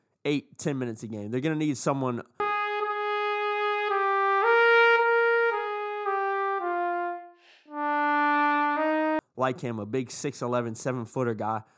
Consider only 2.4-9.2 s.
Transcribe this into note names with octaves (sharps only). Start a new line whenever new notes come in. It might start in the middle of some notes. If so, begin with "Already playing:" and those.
Already playing: G#4
G#4
G4
A#4
A#4
G#4
G4
F4
D4
D#4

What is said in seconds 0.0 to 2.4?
eight, 10 minutes a game. They're going to need someone